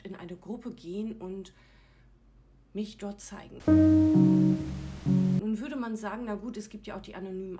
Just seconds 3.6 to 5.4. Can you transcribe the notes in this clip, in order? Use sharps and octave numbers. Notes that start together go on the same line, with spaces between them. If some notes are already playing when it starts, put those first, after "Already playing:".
F#2 D#4
C#3 F#3
C#2
C#3 F#3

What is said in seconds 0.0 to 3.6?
in eine Gruppe gehen und mich dort zeigen.